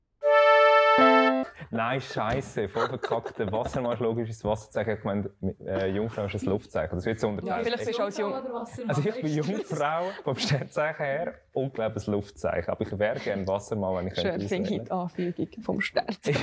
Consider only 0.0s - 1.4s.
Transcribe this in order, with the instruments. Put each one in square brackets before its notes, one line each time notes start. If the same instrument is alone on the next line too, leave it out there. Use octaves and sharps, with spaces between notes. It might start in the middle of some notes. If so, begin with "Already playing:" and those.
[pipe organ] A4 [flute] D5
[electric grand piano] C4 E5